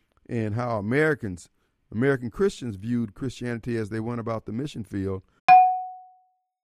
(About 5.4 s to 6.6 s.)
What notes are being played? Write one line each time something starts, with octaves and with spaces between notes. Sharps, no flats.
F#5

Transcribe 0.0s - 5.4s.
and how Americans, American Christians viewed Christianity as they went about the mission field